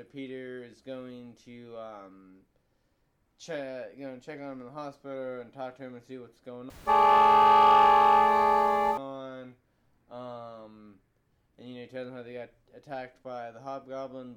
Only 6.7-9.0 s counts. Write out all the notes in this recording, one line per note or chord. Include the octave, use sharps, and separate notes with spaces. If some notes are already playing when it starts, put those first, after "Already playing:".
A3 G#4 D5